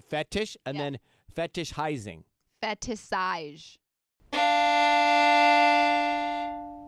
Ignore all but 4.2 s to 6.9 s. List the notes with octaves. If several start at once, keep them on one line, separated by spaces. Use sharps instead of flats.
D4 F5